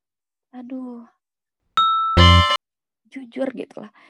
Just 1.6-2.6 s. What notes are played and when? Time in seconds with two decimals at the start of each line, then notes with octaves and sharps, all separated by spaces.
1.77 E6
2.17 F2 D5 C6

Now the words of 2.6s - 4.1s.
jujur gitulah